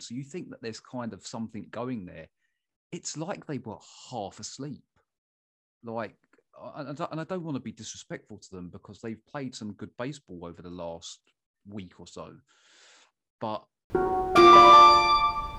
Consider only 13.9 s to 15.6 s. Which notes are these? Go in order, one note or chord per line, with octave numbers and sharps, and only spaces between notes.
F#4
F4 F5 D6
D5 B5
A5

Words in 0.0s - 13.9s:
So you think that there's kind of something going there. It's like they were half asleep. Like, and I don't want to be disrespectful to them because they've played some good baseball over the last week or so. But